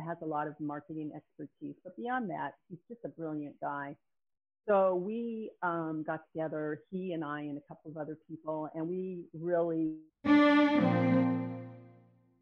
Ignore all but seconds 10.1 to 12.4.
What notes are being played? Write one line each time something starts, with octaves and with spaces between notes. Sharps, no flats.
D4
A#2 F3 C4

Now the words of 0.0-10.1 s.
has a lot of marketing expertise. But beyond that, he's just a brilliant guy. So we um, got together, he and I and a couple of other people, and we really